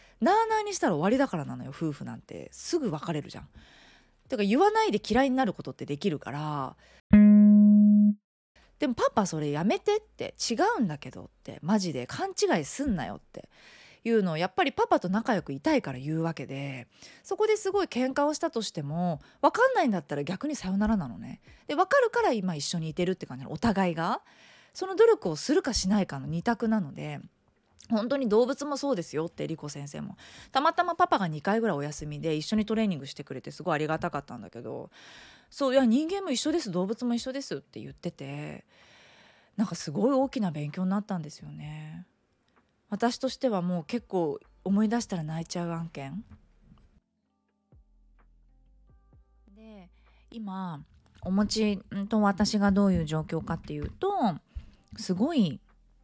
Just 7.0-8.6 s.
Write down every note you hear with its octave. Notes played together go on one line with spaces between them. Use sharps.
G#3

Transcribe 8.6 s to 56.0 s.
でもパパそれやめてって違うんだけどってマジで勘違いすんなよっていうのをやっぱりパパと仲良くいたいから言うわけでそこですごい喧嘩をしたとしても分かんないんだったら逆にさよならなのね。で分かるから今一緒にいてるって感じのお互いが。その努力をするかしないかの二択なので本当に動物もそうですよってリコ先生も たまたまパパが2回ぐらいお休みで一緒にトレーニングしてくれてすごいありがたかったんだけど そういや人間も一緒です動物も一緒ですって言っててなんかすごい大きな勉強になったんですよね。私としてはもう結構思い出したら泣いちゃう案件。で今お餅と私がどういう状況かっていうとすごい